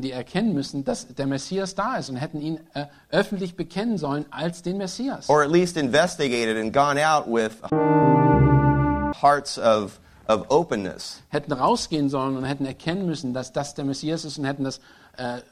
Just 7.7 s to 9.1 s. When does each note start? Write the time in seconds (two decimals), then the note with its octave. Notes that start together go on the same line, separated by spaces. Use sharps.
7.72 D#3 D4
8.02 C3
8.33 C#2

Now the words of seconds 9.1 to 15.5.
hearts of, of openness. hätten rausgehen sollen und hätten erkennen müssen, dass das der Messias ist und hätten das äh,